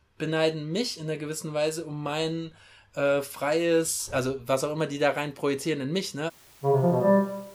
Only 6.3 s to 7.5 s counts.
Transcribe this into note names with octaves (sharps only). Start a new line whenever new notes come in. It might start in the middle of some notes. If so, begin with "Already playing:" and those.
C#3
C3
F3
B2
G3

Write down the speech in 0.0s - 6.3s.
beneiden mich in einer gewissen Weise um mein äh, freies, also was auch immer die da rein projizieren in mich, ne?